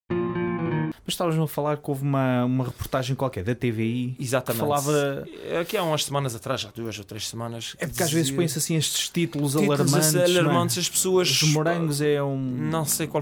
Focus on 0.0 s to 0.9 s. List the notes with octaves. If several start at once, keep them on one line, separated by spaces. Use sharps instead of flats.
A#2 F3
A#2
F3
A#2
E3
A#2
D#3